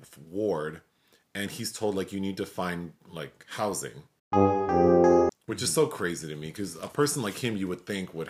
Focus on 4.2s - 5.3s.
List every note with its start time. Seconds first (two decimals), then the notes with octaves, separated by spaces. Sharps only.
4.33 G2 G#4
4.69 F2 G4
5.04 G#4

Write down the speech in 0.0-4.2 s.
ward and he's told like you need to find like housing,